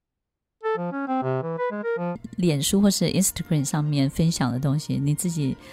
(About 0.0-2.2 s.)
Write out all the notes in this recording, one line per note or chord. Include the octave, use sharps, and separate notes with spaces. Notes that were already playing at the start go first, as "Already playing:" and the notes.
A4
F3
C#4
C4
C3
E3
B4
G#3
A#4
F3